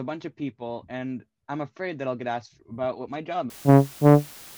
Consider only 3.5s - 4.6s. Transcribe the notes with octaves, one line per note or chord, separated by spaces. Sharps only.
C#3
D3